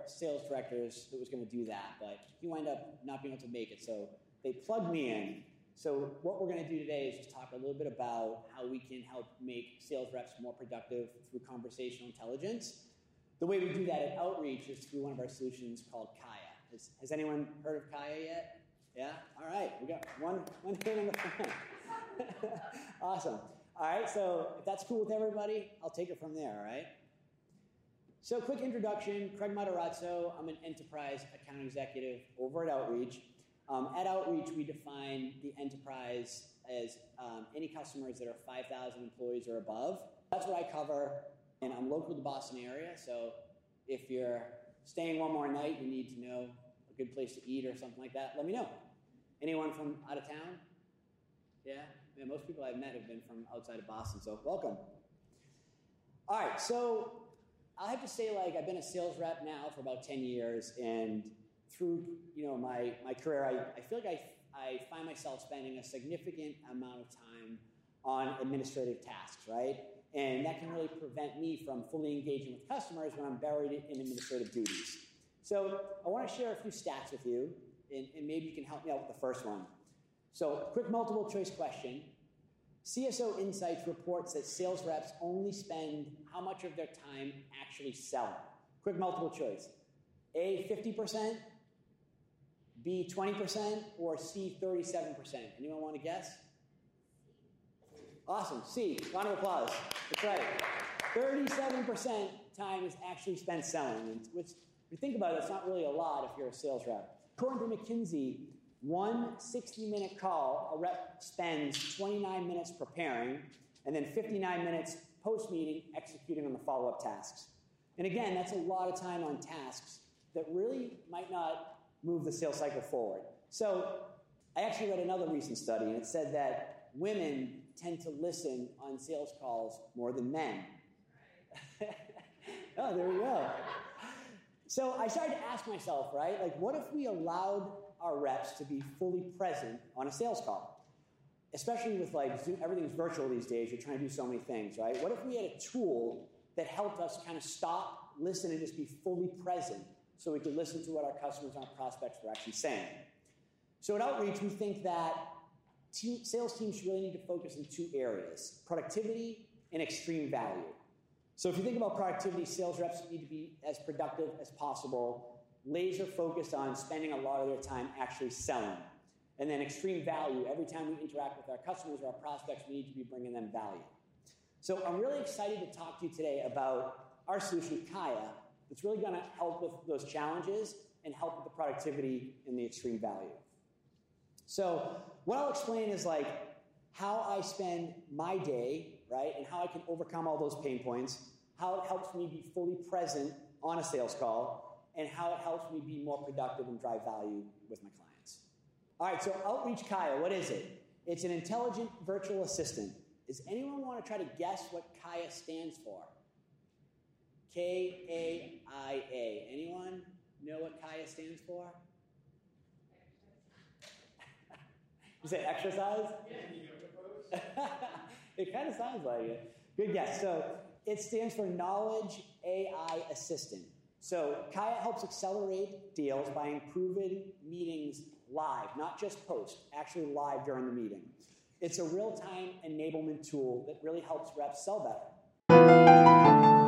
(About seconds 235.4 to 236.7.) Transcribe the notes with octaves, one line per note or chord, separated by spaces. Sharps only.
E3 B3 F4 B4
F5
G5
B5
D3 A3 D4 A5
A5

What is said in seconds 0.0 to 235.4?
sales directors that was going to do that, but he wound up not being able to make it. So they plugged me in. So what we're going to do today is just talk a little bit about how we can help make sales reps more productive through conversational intelligence. The way we do that at Outreach is through one of our solutions called Kaia. Has, has anyone heard of Kaia yet? Yeah? All right. We got one, one hand in the front. awesome. All right. So if that's cool with everybody, I'll take it from there. All right. So, quick introduction Craig Matarazzo. I'm an enterprise account executive over at Outreach. Um, at Outreach, we define the enterprise as um, any customers that are 5,000 employees or above. That's what I cover, and I'm local to the Boston area. So, if you're staying one more night, you need to know a good place to eat or something like that, let me know. Anyone from out of town? Yeah? most people I've met have been from outside of Boston, so welcome. All right, so I have to say, like, I've been a sales rep now for about 10 years, and through, you know, my, my career, I, I feel like I, I find myself spending a significant amount of time on administrative tasks, right? And that can really prevent me from fully engaging with customers when I'm buried in administrative duties. So I want to share a few stats with you, and, and maybe you can help me out with the first one. So, quick multiple choice question. CSO Insights reports that sales reps only spend how much of their time actually selling? Quick multiple choice. A, 50%, B, 20%, or C, 37%? Anyone want to guess? Awesome. C, round of applause. That's right. 37% time is actually spent selling, which, if you think about it, it's not really a lot if you're a sales rep. According to McKinsey, one 60 minute call, a rep spends 29 minutes preparing and then 59 minutes post meeting executing on the follow up tasks. And again, that's a lot of time on tasks that really might not move the sales cycle forward. So I actually read another recent study, and it said that women tend to listen on sales calls more than men. oh, there we go. So I started to ask myself, right, like, what if we allowed our reps to be fully present on a sales call? Especially with like Zoom, everything's virtual these days, you're trying to do so many things, right? What if we had a tool that helped us kind of stop, listen, and just be fully present so we could listen to what our customers and our prospects were actually saying? So at Outreach, we think that team, sales teams really need to focus in two areas productivity and extreme value. So if you think about productivity, sales reps need to be as productive as possible, laser focused on spending a lot of their time actually selling. And then extreme value, every time we interact with our customers or our prospects, we need to be bringing them value. So I'm really excited to talk to you today about our solution, Kaia, that's really going to help with those challenges and help with the productivity and the extreme value. So what I'll explain is like how I spend my day, right, and how I can overcome all those pain points, how it helps me be fully present on a sales call, and how it helps me be more productive and drive value with my clients. All right, so Outreach Kaia, what is it? It's an intelligent virtual assistant. Does anyone want to try to guess what Kaia stands for? K A I A. Anyone know what Kaia stands for? You say exercise? it kind of sounds like it. Good guess. So it stands for Knowledge AI Assistant. So Kaia helps accelerate deals by improving meetings live, not just post, actually live during the meeting. It's a real time enablement tool that really helps reps sell better.